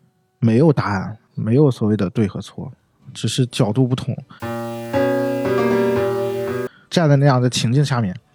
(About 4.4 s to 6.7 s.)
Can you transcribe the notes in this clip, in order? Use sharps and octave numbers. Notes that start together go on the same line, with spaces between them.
A#2
B2 C#4
B2 G3
A#3
G3
A#2
B2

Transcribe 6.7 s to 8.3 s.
站在那样的情境下面，